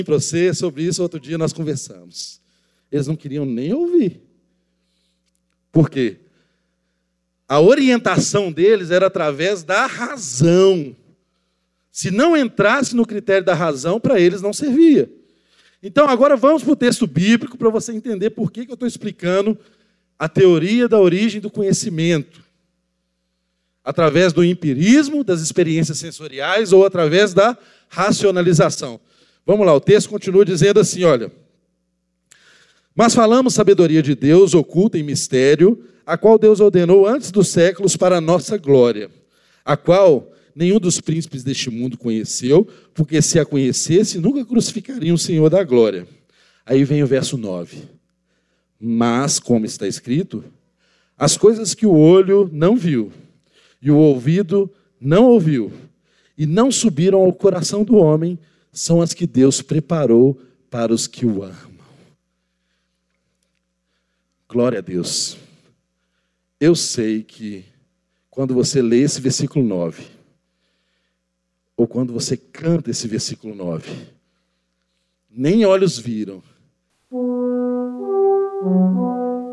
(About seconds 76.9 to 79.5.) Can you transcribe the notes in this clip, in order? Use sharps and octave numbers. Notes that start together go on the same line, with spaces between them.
B3
G4
F#3
B3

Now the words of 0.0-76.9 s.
para você, sobre isso outro dia nós conversamos. Eles não queriam nem ouvir. Por quê? A orientação deles era através da razão. Se não entrasse no critério da razão, para eles não servia. Então, agora vamos para o texto bíblico para você entender por que, que eu estou explicando a teoria da origem do conhecimento. Através do empirismo, das experiências sensoriais ou através da racionalização. Vamos lá, o texto continua dizendo assim: olha. Mas falamos sabedoria de Deus oculta em mistério a qual Deus ordenou antes dos séculos para a nossa glória, a qual nenhum dos príncipes deste mundo conheceu, porque se a conhecesse, nunca crucificariam o Senhor da glória. Aí vem o verso 9. Mas, como está escrito, as coisas que o olho não viu, e o ouvido não ouviu, e não subiram ao coração do homem, são as que Deus preparou para os que o amam. Glória a Deus. Eu sei que quando você lê esse versículo 9, ou quando você canta esse versículo 9, nem olhos viram,